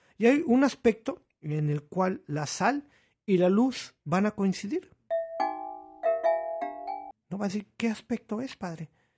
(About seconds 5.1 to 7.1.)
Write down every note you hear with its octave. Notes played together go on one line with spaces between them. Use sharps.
E5
D#4 F#4 G5 G#5 D6
G4 A#4 E5 F5
F4 E5 F5 G#5
D4 G4 F5 A#5
G5 G#5